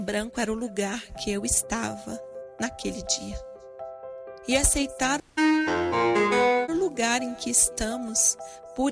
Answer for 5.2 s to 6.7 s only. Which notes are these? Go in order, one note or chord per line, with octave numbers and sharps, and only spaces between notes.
D#4
F2
A#2
G#3
B3